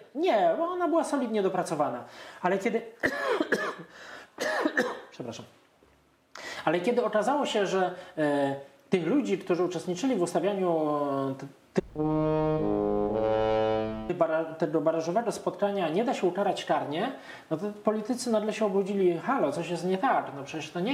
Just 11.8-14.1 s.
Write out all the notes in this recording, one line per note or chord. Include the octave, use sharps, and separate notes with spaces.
D#3
G#2
A2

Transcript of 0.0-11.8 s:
Nie, bo ona była solidnie dopracowana. Ale kiedy... Przepraszam. Ale kiedy okazało się, że e, tych ludzi, którzy uczestniczyli w ustawianiu e,